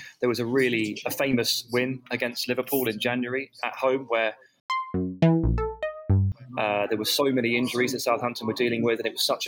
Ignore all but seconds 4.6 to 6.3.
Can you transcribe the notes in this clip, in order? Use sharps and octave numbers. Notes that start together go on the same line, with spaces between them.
C6
F#2
E3
A#1
A4
D#5
G2